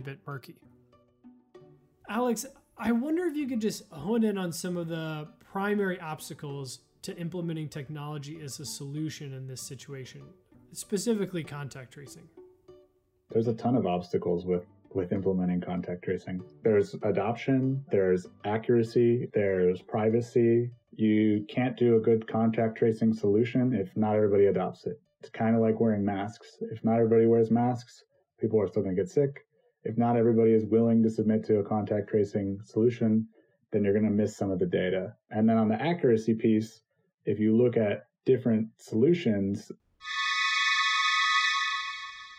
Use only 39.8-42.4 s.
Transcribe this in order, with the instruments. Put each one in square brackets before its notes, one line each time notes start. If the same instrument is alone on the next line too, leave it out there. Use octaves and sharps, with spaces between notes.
[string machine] C#6 D#6 A6 B6